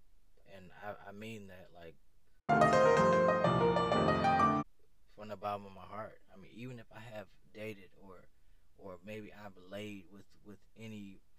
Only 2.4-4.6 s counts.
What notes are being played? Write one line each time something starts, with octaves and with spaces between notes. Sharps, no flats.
D2 C3 D#3 A3 F5
D#5
C5
A#4
G2 F3 A3 C5
C5
D#5
C2 A#2 F3 D5
A#4
D5
F2 C3 D#3 A3 D5
D#5
G5
D3 A3 D6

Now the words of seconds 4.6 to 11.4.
from the bottom of my heart. I mean, even if I have dated or or maybe I've laid with with any